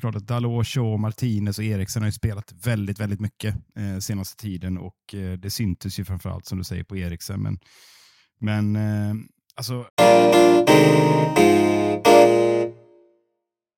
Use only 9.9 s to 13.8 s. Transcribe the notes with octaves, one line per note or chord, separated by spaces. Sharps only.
A#1 A#2 G3 D4 F4
D4 F4
D2 C3 D#3 G#3 C4 D#4
G#2 F3 G#3
A#2 G#3 A#3 D4